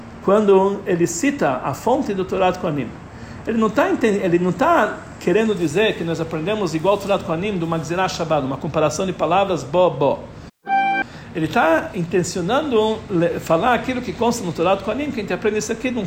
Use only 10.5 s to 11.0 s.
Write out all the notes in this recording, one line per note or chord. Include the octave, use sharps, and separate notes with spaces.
E3 A3 C#4 G5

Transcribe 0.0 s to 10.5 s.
quando ele cita a fonte do Torah Kohanim. Ele não está ele não tá querendo dizer que nós aprendemos igual o Torah Kohanim do Magzirah Shabbat, uma comparação de palavras bo bo.